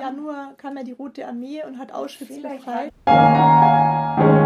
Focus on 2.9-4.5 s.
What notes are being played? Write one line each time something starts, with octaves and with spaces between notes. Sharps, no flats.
D#3 A#3 C#4 F5 G#5
F#5 A#5
F5 G#5
D#3 G#3 C#4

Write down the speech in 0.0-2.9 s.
Januar kam ja die Rote Armee und hat Auschwitz Vielleicht war befreit.